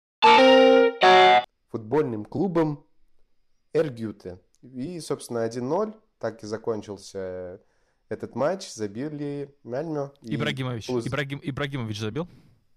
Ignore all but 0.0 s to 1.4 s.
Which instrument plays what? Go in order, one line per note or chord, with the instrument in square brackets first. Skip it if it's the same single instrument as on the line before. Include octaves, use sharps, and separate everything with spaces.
[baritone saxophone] A#3 [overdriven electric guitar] A#4 A5
[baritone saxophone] C4 [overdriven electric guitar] A#4
[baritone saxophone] F#3 [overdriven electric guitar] D#5 F#5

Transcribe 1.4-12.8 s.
футбольным клубом Эргюте. И, собственно, 1-0 так и закончился этот матч забили Мальмё. Ибрагимович. Плюс... Ибрагим... Ибрагимович забил?